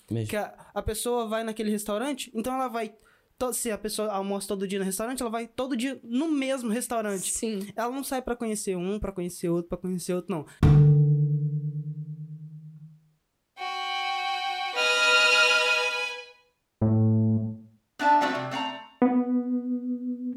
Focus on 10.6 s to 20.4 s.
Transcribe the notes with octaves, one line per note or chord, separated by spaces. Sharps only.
D3 D#3
F#4 G5
B4 D#5 G#5 F6
A2
B3 D4 E5 A5
F3 G3 A3 C4 F#4 E5
C3
A3 C4 F5 A#5
B3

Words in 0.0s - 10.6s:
Mesmo. Que a, a pessoa vai naquele restaurante, então ela vai... se a pessoa almoça todo dia no restaurante, ela vai todo dia no mesmo restaurante. Sim. Ela não sai pra conhecer um, pra conhecer outro, pra conhecer outro, não.